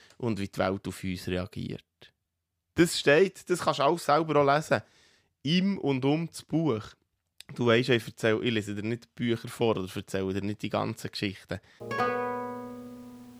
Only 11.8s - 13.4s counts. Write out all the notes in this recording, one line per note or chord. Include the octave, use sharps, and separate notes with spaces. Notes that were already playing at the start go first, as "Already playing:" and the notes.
Already playing: A#2 G#3
C#5
B3 B4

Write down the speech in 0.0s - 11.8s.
und wie die Welt auf uns reagiert. Das steht, das kannst du auch selber auch lesen. Im und um das Buch. Du weißt, ich, erzähle, ich lese dir nicht Bücher vor oder erzähle dir nicht die ganzen Geschichten. Ein